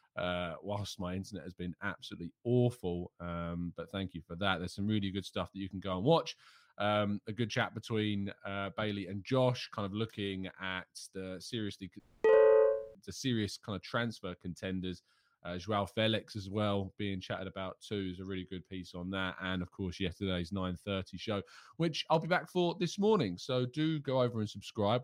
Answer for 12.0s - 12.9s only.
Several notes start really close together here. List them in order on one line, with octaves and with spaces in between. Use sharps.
A4 C5 C#5